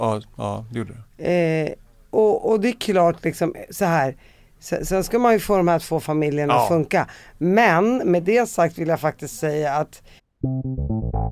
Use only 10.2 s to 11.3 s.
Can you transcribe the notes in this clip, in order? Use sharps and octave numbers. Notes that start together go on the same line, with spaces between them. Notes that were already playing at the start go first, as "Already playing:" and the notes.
C3
C3
C#2
A2
A#1
A1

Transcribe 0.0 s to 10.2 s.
Ja, ja det gjorde det. Eh, och, och det är klart liksom så här Sen ska man ju få de här två familjerna ja. att funka. Men med det sagt vill jag faktiskt säga att